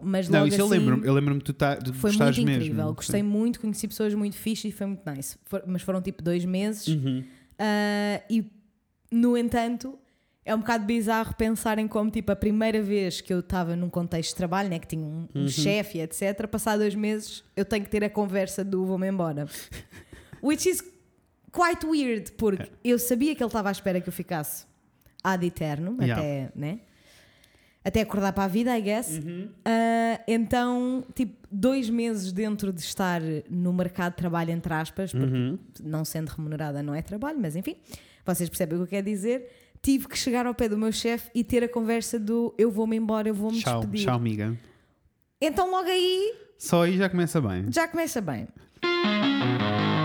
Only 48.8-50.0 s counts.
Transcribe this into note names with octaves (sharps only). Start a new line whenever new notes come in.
F4
G#3
C#4
B2
G#2
D#3